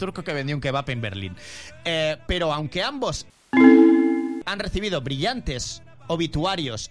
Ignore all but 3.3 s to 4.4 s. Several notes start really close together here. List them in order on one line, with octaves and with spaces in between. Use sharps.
C4 E4 A4 C#4